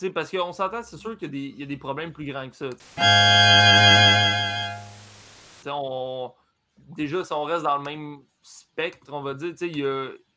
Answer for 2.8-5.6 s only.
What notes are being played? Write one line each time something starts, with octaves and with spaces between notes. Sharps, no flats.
G#2 F5 G#5 G6 G#6